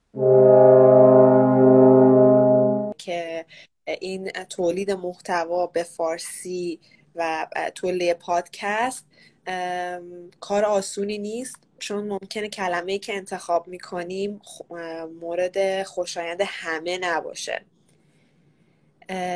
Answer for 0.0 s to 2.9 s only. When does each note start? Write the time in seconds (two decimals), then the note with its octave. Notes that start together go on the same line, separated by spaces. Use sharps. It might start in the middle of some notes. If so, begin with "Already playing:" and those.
0.16 C3 G#3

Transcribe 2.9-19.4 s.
که این تولید محتوا به فارسی و تولید پادکست کار آسونی نیست چون ممکنه کلمه که انتخاب می‌کنیم مورد خوشایند همه نباشه.